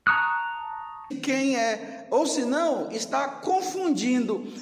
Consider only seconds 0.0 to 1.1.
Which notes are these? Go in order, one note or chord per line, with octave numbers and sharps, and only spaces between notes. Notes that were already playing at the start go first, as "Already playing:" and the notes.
A5 A#5 C#6 D#6 F#6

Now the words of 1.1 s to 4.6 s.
quem é, ou se não, está confundindo,